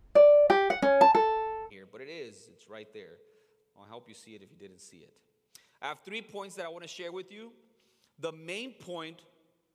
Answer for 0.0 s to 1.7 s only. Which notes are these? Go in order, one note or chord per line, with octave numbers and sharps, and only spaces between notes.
D5
G4
F#5
C#4
A5
A4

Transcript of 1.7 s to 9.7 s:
here, but it is. It's right there. I'll help you see it if you didn't see it. I have three points that I want to share with you. The main point